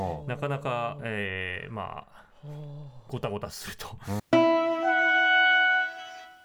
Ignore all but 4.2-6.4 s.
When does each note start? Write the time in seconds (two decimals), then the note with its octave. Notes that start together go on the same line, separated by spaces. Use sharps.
4.33 E4
4.85 F#5